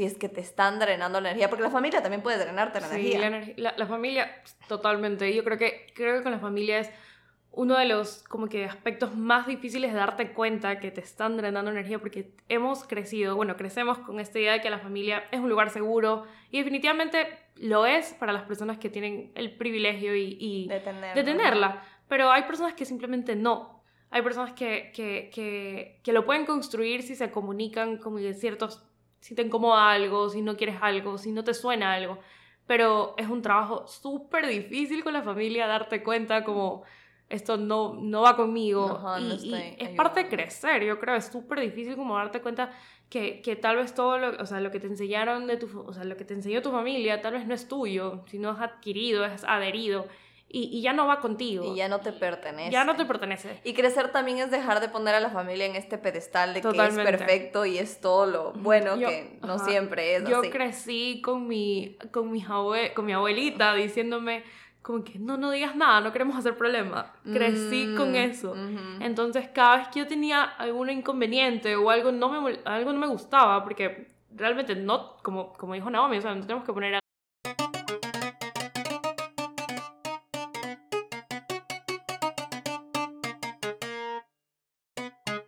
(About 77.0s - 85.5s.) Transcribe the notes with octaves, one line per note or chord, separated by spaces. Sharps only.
B3
D4
F#4
G#3
A#3
A#3
B3
A#3
A#3
B3
B3
D#4
D4
D#4
D#4
D4
D4
B3
D4
D#4
D4
A#3
B3
G#4
A#3
B3
F#4
F#4
F#4
F#4
D#4
D4
B3
D4
D4
A#3
A#3
G#3
A#3
B3
G#3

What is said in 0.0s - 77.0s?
es que te están drenando la energía, porque la familia también puede drenarte la energía. Sí, la, familia, totalmente. Yo creo que, creo que con la familia es uno de los como que aspectos más difíciles de darte cuenta que te están drenando energía porque hemos crecido, bueno, crecemos con esta idea de que la familia es un lugar seguro y definitivamente lo es para las personas que tienen el privilegio y, de, de tenerla, pero hay personas que simplemente no, hay personas que, que, que, que lo pueden construir si se comunican como de ciertos, si te incomoda algo, si no quieres algo, si no te suena algo. Pero es un trabajo súper difícil con la familia darte cuenta como esto no, no va conmigo. y, es parte de crecer, yo creo, es súper difícil como darte cuenta que, que, tal vez todo lo, o sea, lo que te enseñaron de tu, o sea, lo que te enseñó tu familia tal vez no es tuyo, sino es adquirido, es adherido y, ya no va contigo. Y ya no te pertenece. Ya no te pertenece. Y crecer también es dejar de poner a la familia en este pedestal de que es perfecto y es todo lo bueno que no siempre es yo crecí con mi, con, mi con mi abuelita diciéndome como que no, no digas nada, no queremos hacer problema. Crecí mm, con eso. Entonces cada vez que yo tenía algún inconveniente o algo no me, algo no me gustaba, porque realmente no, como, como dijo Naomi, o sea, no tenemos que poner a